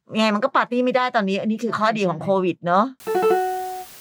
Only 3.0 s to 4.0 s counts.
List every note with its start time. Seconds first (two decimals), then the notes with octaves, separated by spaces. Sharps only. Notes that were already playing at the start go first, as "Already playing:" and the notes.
3.07 A4
3.15 F#4
3.22 A4
3.30 F#4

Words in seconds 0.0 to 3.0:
ยังไงมันก็ปาร์ตี้ไม่ได้ตอนนี้ อันนี้คือข้อดีของใช่โควิดเนาะ